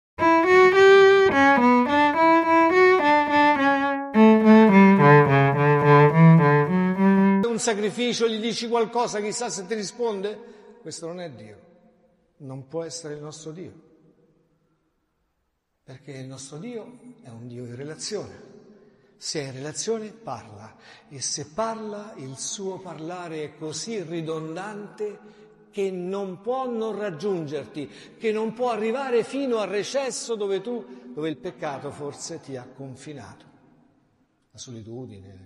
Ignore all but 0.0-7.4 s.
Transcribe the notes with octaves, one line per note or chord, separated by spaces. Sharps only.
E4
F#4
G4
C#4
B3
D4
E4
E4
F#4
D4
D4
C#4
A3
A3
G3
D3
C#3
D3
D3
E3
D3
F#3
G3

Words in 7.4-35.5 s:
un sacrificio, gli dici qualcosa, chissà se ti risponde? Questo non è Dio. Non può essere il nostro Dio perché il nostro Dio è un Dio di relazione. Se è in relazione parla e se parla il suo parlare è così ridondante che non può non raggiungerti, che non può arrivare fino al recesso dove tu, dove il peccato forse ti ha confinato. La solitudine,